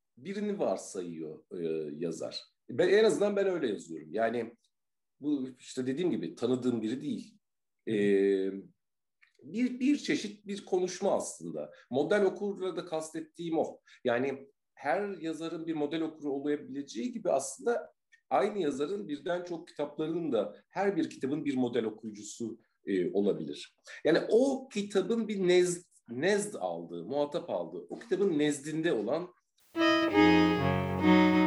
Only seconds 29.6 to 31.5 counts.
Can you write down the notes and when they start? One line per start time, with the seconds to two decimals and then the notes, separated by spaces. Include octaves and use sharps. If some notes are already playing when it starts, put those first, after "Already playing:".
29.77 E4 D#5
30.11 F2 D#4 G#4
30.59 F#2 C#3
31.01 F#3 D#4